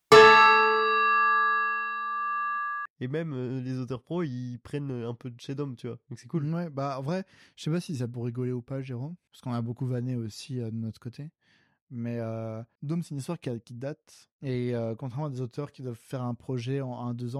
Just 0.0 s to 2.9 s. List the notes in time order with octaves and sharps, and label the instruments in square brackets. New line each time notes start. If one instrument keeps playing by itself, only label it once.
[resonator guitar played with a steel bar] A3 A4 [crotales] D6 G#6